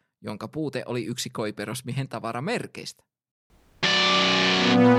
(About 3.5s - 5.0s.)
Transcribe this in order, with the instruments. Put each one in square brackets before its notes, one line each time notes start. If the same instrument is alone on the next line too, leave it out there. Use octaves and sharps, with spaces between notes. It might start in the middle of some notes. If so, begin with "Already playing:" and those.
[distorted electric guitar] F#2 D5
[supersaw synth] A#2 B3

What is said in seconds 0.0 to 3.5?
jonka puute oli yksi koiperosmiehen tavaramerkeistä.